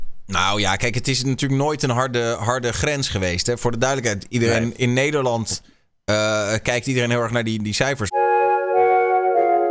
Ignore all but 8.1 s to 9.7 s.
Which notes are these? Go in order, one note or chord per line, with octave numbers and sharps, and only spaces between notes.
F#4 A#4 C#5 G#5
F#4 A#4 C#5 F#5
F4 G#4 C#5 F5